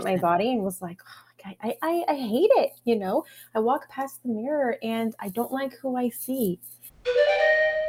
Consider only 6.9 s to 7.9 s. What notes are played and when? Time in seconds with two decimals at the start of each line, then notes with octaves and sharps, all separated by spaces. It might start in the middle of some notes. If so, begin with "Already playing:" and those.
7.06 B4
7.17 D5
7.28 G5
7.39 D#5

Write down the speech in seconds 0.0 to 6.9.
at my body and was like, oh, I, I, I hate it. You know, I walk past the mirror and I don't like who I see.